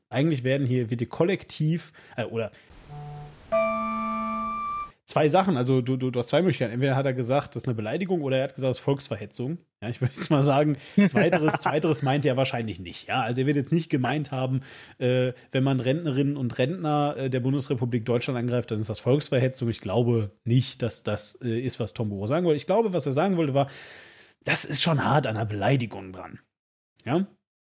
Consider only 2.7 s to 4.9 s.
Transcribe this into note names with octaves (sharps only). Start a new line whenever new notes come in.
D3
A3 E5 D6